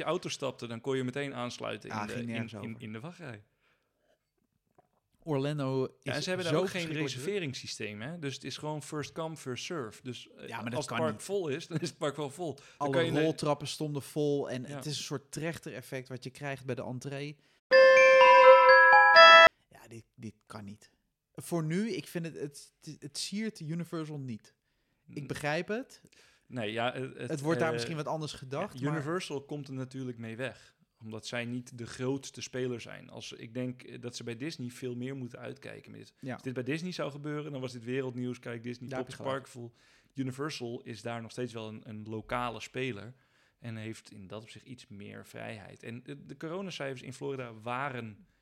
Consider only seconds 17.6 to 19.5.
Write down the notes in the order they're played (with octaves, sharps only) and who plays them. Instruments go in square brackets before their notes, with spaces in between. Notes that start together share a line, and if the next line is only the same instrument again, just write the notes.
[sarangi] C5 [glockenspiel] A6
[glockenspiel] D7
B5
E6
G#6
G#5
[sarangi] E5 [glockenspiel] A6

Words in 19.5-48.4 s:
Ja, dit, dit kan niet. Voor nu, ik vind het, het, het, het siert Universal niet. Ik begrijp het. Nee, ja, het, Het, wordt daar eh, misschien wat anders gedacht. ja, maar Universal komt er natuurlijk mee weg. Omdat zij niet de grootste speler zijn. Als, ik denk eh, dat ze bij Disney veel meer moeten uitkijken. Met dit. ja. Als dit bij Disney zou gebeuren, dan was dit wereldnieuws. Kijk, Disney, je gelijk. sparkful. Universal is daar nog steeds wel een, een lokale speler. En heeft in dat opzicht iets meer vrijheid. En de, de coronacijfers in Florida waren